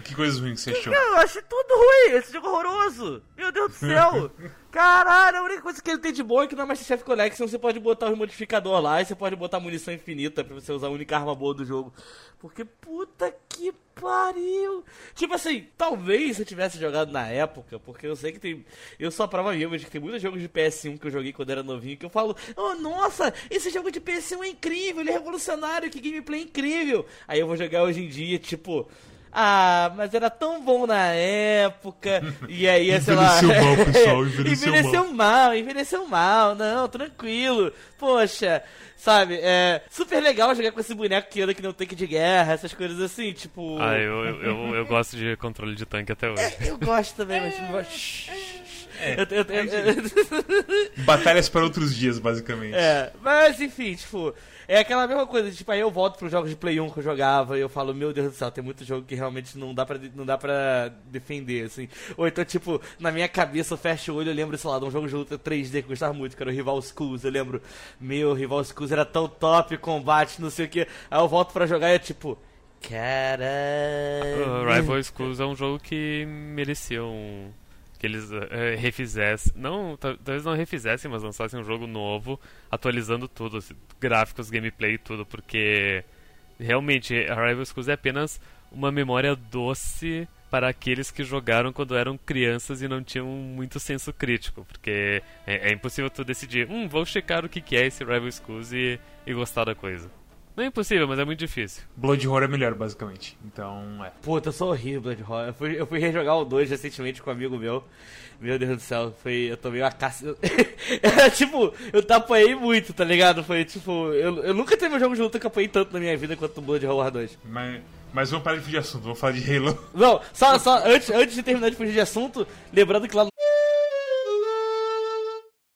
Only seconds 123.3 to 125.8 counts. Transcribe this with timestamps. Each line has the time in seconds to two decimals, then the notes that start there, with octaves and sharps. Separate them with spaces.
123.38 D5
123.90 C#5
124.07 C5
124.24 G#4
124.41 A4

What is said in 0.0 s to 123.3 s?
Que coisas ruins que você achou? Eu achei tudo ruim. Esse jogo é horroroso. Meu Deus do céu. Caralho, a única coisa que ele tem de bom é que na Masterchef Collection você pode botar o modificador lá e você pode botar munição infinita pra você usar a única arma boa do jogo. Porque puta que pariu! Tipo assim, talvez eu tivesse jogado na época, porque eu sei que tem. Eu sou a prova viva de que tem muitos jogos de PS1 que eu joguei quando era novinho que eu falo: Oh, nossa, esse jogo de PS1 é incrível, ele é revolucionário, que gameplay incrível! Aí eu vou jogar hoje em dia, tipo. Ah, mas era tão bom na época. E aí, sei lá. Envelheceu mal, pessoal, envelheceu envelheceu mal. envelheceu mal, não, tranquilo. Poxa, sabe, é super legal jogar com esse boneco que anda que não tanque de guerra, essas coisas assim, tipo. Ah, eu, eu, eu, eu gosto de controle de tanque até hoje. É, eu gosto também, mas. É, eu, eu, eu, Batalhas para outros dias, basicamente. É, mas enfim, tipo, é aquela mesma coisa, tipo, aí eu volto pros jogos de Play 1 que eu jogava e eu falo, meu Deus do céu, tem muito jogo que realmente não dá pra, não dá pra defender, assim. Ou então, tipo, na minha cabeça eu fecho o olho, eu lembro, sei lá, de um jogo de luta 3D que eu gostava muito, que era o Rival Schools. Eu lembro, meu, Rival Schools era tão top, combate, não sei o que. Aí eu volto pra jogar e é tipo. Caralho. Uh, Rival Schools é um jogo que merecia um, que eles uh, refizessem, não, talvez não refizessem, mas lançassem um jogo novo, atualizando tudo, assim, gráficos, gameplay tudo, porque realmente a Rival Schools é apenas uma memória doce para aqueles que jogaram quando eram crianças e não tinham muito senso crítico, porque é, é impossível tu decidir, hum, vou checar o que, que é esse Rival Schools e, e gostar da coisa. Não é impossível, mas é muito difícil. Blood Horror é melhor, basicamente. Então, é. Puta, eu sou horrível Blood Horror. Eu fui, eu fui rejogar o 2 recentemente com um amigo meu. Meu Deus do céu, foi. Eu tomei uma caça. Era tipo, eu tapoei muito, tá ligado? Foi tipo. Eu, eu nunca teve um jogo de luta que eu apoiei tanto na minha vida quanto o Blood Horror 2. Mas. Mas vamos parar de fugir de assunto, vamos falar de Halo. Não, só, só antes, antes de terminar de fugir de assunto, lembrando que lá no